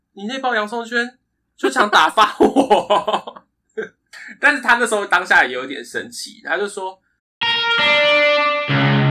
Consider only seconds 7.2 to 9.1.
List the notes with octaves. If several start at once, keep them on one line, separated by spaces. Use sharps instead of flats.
A#4
D4
C#2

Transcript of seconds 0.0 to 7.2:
你那包洋葱圈就想打发我？但是他那时候当下也有点生气，他就说